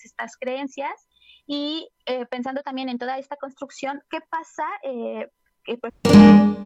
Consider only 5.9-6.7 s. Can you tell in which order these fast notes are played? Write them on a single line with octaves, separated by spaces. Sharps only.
A#3 D4 G#3